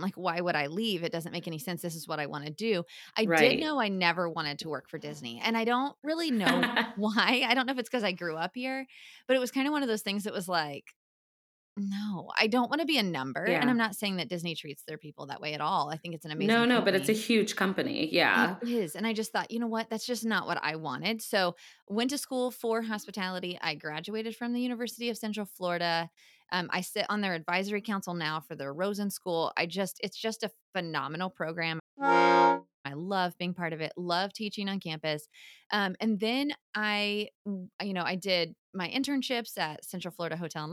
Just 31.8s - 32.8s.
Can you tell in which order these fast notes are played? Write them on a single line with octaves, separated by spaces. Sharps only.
C#4 F3 A#4